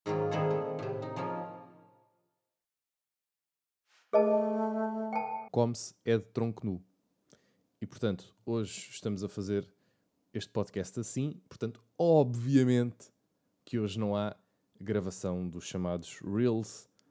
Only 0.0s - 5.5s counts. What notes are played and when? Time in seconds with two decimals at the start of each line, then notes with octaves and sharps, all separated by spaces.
0.06 G#2 D#3 F#3 A#3 F4
0.31 A#2 D#3 B3 C4 G#4 A4
0.50 A3
0.79 A2 C3
1.02 D#4
1.16 F3 A#3 C#4 F4
4.13 A3 G#4 D#5 A5
5.13 G5 A5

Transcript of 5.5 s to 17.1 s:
come-se é de tronco nu. E portanto, hoje estamos a fazer este podcast assim, portanto, obviamente que hoje não há gravação dos chamados Reels